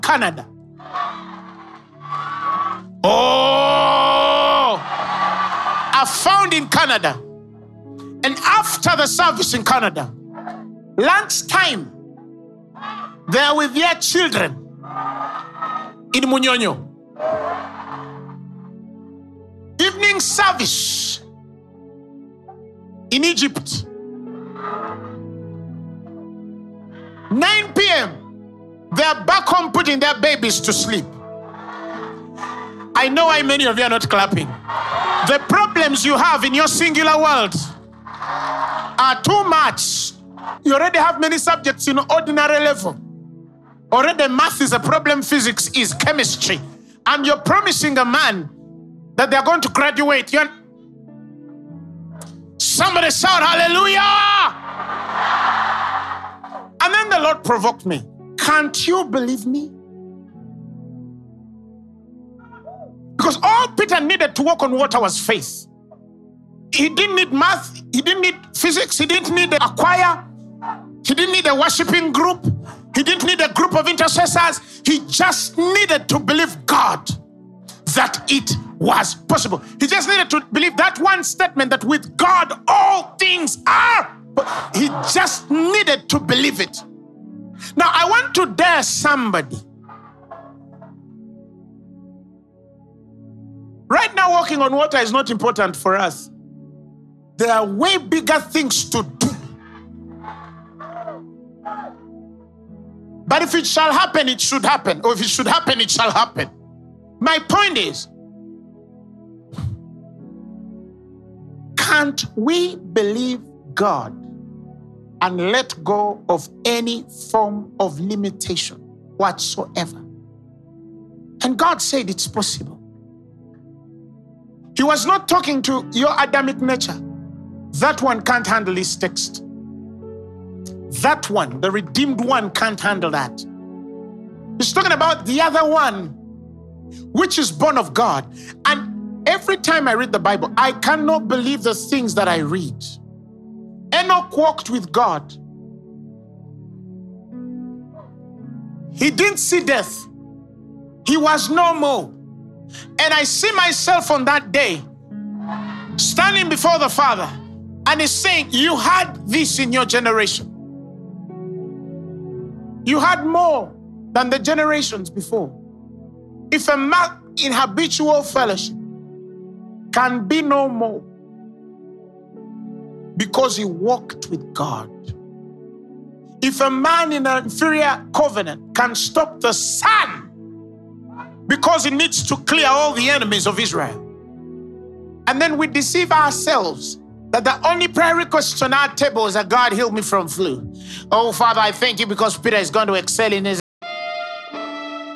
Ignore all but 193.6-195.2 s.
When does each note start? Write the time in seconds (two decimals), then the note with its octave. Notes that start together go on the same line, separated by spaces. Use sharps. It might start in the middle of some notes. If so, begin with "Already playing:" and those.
193.82 D#5 F5
194.50 D4 E5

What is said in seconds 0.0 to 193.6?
Canada. Oh, are found in Canada. And after the service in Canada, lunchtime, they are with their children in Munyonyo. Evening service in Egypt. Are back home putting their babies to sleep. I know why many of you are not clapping. The problems you have in your singular world are too much. You already have many subjects in ordinary level. Already math is a problem, physics is chemistry. And you're promising a man that they're going to graduate. You're... Somebody shout hallelujah! And then the Lord provoked me. Can't you believe me? Because all Peter needed to walk on water was faith. He didn't need math, he didn't need physics, he didn't need a choir, he didn't need a worshiping group, he didn't need a group of intercessors. He just needed to believe God that it was possible. He just needed to believe that one statement that with God all things are. He just needed to believe it. Now, I want to dare somebody. Right now, walking on water is not important for us. There are way bigger things to do. But if it shall happen, it should happen. Or if it should happen, it shall happen. My point is can't we believe God and let go of any form of limitation whatsoever? And God said it's possible. He was not talking to your Adamic nature. That one can't handle his text. That one, the redeemed one, can't handle that. He's talking about the other one, which is born of God. And every time I read the Bible, I cannot believe the things that I read. Enoch walked with God. He didn't see death. He was no more. And I see myself on that day standing before the Father, and He's saying, You had this in your generation. You had more than the generations before. If a man in habitual fellowship can be no more because he walked with God. If a man in an inferior covenant can stop the sun because he needs to clear all the enemies of Israel. And then we deceive ourselves that the only prayer request on our table is that God heal me from flu. Oh, Father, I thank you because Peter is going to excel in his